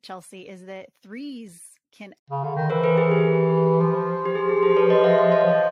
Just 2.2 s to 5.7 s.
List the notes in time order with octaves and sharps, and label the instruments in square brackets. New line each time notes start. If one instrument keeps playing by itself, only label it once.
[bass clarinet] C#3
D3
D#3
[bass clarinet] E3 [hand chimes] A#4 C5
[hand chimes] A4 B4
G#4
G4
[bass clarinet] F3
[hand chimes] G4
G#4
G#4
G4 A4
B4 C#5
C#5 D#5
E5 F#5
D#5 F5
C#5 D#5
[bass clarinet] F3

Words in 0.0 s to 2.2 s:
Chelsea, is that threes can